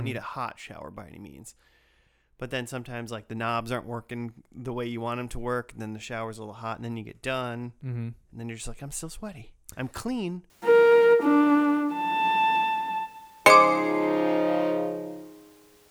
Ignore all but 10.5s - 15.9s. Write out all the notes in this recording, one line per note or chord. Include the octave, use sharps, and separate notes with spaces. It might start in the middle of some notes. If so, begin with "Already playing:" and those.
A#4
D4
A5
C#3 F3 G#3 D#4 G#4 C5 D6 C#7